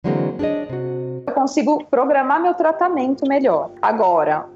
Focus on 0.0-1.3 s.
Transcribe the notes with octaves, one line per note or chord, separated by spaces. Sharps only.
D3 E3 F#3 G#3 A#3 C4
D4 G#4 B4 C#5 D#5
C3 F#4